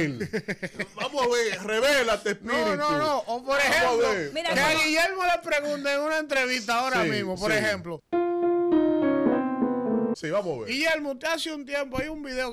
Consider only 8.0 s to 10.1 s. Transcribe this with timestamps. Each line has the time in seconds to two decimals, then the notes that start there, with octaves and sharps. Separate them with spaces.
8.13 F4
8.42 F4
8.72 D#4
9.02 C#4
9.26 B3
9.32 C4
9.62 B3
9.86 A3
9.91 A#3